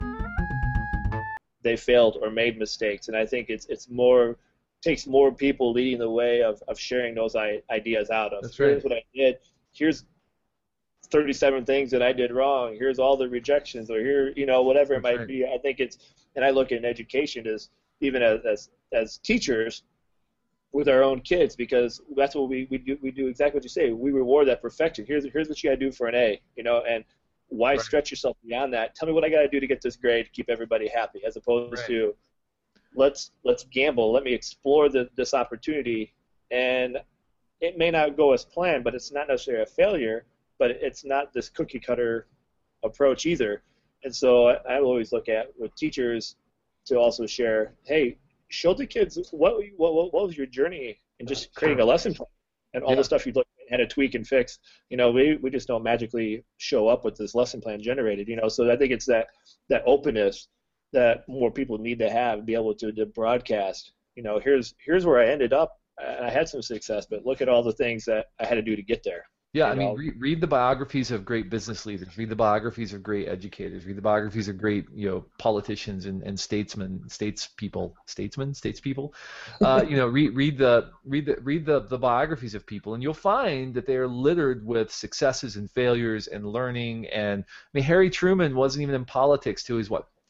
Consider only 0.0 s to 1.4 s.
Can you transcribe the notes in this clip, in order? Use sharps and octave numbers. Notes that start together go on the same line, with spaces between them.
B3 G#4
A4
G#3
F5
F3 G#5
C3
B2
A2
G#2
G#2
A2 A5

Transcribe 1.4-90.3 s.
they failed or made mistakes and I think it's it's more takes more people leading the way of, of sharing those I, ideas out of. That's right. Here's what I did. Here's 37 things that I did wrong. Here's all the rejections, or here, you know, whatever it might right. be. I think it's, and I look at education as even as as, as teachers with our own kids because that's what we, we do. We do exactly what you say. We reward that perfection. Here's here's what you got to do for an A, you know, and why Right. stretch yourself beyond that? Tell me what I got to do to get this grade to keep everybody happy, as opposed Right. to let's let's gamble. Let me explore the, this opportunity, and it may not go as planned, but it's not necessarily a failure. But it's not this cookie cutter approach either. And so I, I always look at with teachers to also share, hey, show the kids what what, what was your journey in just creating a lesson plan and all Yeah. the stuff you look had to tweak and fix. You know, we, we just don't magically show up with this lesson plan generated. You know, so I think it's that that openness that more people need to have, be able to, to broadcast. You know, here's here's where I ended up, and I had some success, but look at all the things that I had to do to get there. Yeah, I mean, know. read, the biographies of great business leaders. Read the biographies of great educators. Read the biographies of great, you know, politicians and, and statesmen, statespeople, statesmen, statespeople. Uh, you know, read read the read the read the, the biographies of people, and you'll find that they are littered with successes and failures and learning. And I mean, Harry Truman wasn't even in politics till he's what